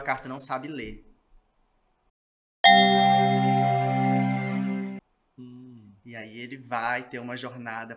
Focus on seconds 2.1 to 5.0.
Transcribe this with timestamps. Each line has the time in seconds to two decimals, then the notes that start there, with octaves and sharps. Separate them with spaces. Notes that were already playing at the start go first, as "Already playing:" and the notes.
2.64 C3 G3 F5 G5 C7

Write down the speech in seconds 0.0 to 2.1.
carta não sabe ler.